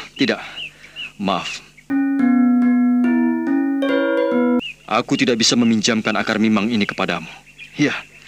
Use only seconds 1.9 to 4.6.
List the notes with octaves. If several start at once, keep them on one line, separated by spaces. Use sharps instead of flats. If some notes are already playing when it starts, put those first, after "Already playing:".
Already playing: C#4
B3
B3
E4
C#4
C#5
E4 B4
B4
B3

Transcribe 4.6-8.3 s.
Aku tidak bisa meminjamkan akar mimang ini kepadamu. Ya,